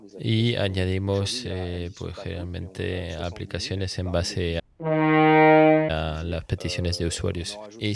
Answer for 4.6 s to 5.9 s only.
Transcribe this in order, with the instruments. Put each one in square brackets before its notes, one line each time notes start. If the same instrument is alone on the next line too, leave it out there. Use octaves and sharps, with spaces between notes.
[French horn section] D#3